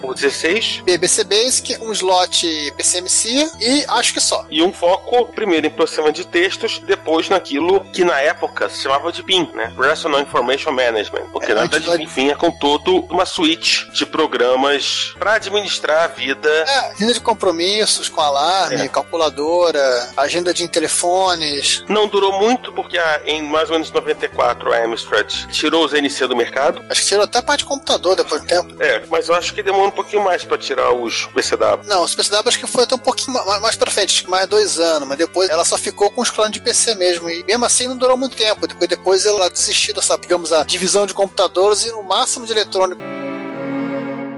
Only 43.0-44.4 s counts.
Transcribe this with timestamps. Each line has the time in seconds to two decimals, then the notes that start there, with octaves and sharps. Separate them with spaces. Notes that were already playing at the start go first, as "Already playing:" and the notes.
Already playing: C#3 G3 C#4 E4
43.51 C#3 F3 A#3 C#4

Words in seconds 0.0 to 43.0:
por 16. BBC Basic, um slot PCMC e acho que só. E um foco, primeiro em processamento de textos, depois naquilo que na época se chamava de PIM, né? Personal Information Management. Porque É, na verdade, enfim, é com todo uma suite de programas para administrar a vida É, agenda de compromissos com alarme, calculadora, agenda de telefones. Não durou muito, porque a- em mais ou menos 90 44, a Amstrad tirou os NC do mercado. Acho que tirou até a parte de computador depois do tempo. É, mas eu acho que demorou um pouquinho mais pra tirar os PCW. Não, os PCW acho que foi até um pouquinho ma- mais pra frente, mais dois anos, mas depois ela só ficou com os clones de PC mesmo. E mesmo assim não durou muito tempo. Depois, depois ela desistiu dessa, digamos, a divisão de computadores e o máximo de eletrônico